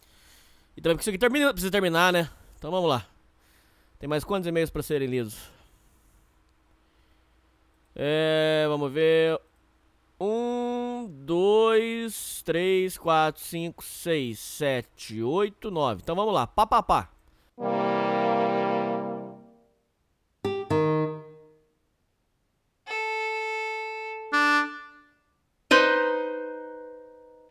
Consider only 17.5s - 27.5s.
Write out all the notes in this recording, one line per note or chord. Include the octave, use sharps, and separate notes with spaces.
C3 E3 G3 A#3
G4
D#3
A4
D4
D#4 B4 C5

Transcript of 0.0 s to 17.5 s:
E também porque isso aqui termina, precisa terminar, né? Então vamos lá. Tem mais quantos e-mails pra serem lidos? É, vamos ver. Um, dois, três, quatro, cinco, seis, sete, oito, nove. Então vamos lá. Pá, pá, pá.